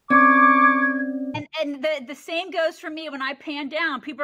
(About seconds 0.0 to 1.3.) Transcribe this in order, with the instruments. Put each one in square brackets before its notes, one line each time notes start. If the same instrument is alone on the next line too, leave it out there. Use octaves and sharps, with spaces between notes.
[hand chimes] C4 C#4 D5 [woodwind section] C#6 D6 [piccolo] G#6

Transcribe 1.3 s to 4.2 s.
And and the the same goes for me when I pan down. People